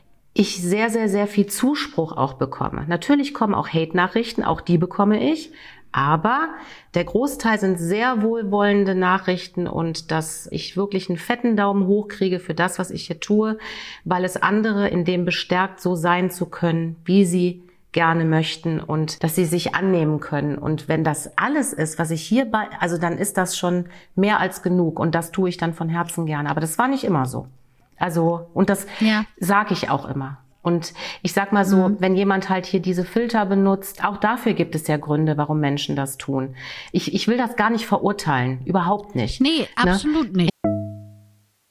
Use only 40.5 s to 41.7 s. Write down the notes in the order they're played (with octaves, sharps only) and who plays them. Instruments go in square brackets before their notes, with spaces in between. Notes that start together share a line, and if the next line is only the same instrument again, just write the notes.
[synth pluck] G#2 E5